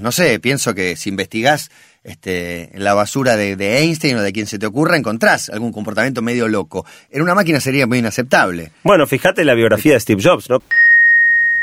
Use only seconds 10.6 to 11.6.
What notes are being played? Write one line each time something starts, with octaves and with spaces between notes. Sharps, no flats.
A#6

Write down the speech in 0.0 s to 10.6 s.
No sé, pienso que si investigás este, la basura de, de Einstein o de quien se te ocurra, encontrás algún comportamiento medio loco. En una máquina sería muy inaceptable. Bueno, fíjate la biografía de Steve Jobs, ¿no?